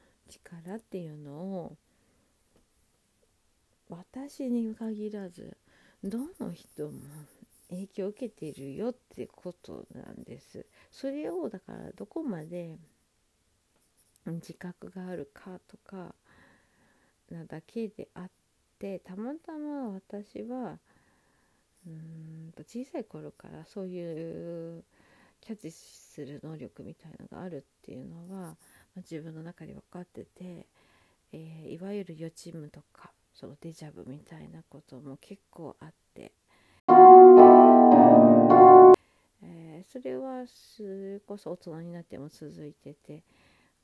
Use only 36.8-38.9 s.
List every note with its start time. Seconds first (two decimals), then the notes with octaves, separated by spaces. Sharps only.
36.88 B3 F4 F#4
37.36 E4 G4 A4 D#5
37.91 A#2 D3 D#4
38.49 F4 F#4 A4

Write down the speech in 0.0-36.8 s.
力っていうのを私に限らずどの人も影響を受けているよってことなんです。それをだからどこまで自覚があるかとかなだけであってたまたま私はうんと小さい頃からそういうキャッチする能力みたいのがあるっていうのは、まあ、自分の中で分かってて、えー、いわゆる予知夢とかそのデジャブみたいなことも結構あって、